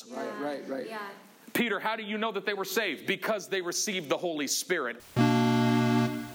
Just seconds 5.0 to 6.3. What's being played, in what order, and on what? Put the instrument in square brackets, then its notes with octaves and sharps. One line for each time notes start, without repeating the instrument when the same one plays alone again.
[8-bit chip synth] B2 A#3 D4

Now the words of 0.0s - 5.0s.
Yeah. Right, right, right. Yeah. Peter, how do you know that they were saved? Because they received the Holy Spirit.